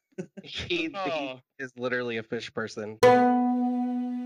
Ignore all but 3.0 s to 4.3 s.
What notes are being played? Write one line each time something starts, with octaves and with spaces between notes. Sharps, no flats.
B3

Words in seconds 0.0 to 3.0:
he, he Oh, is literally a fish person.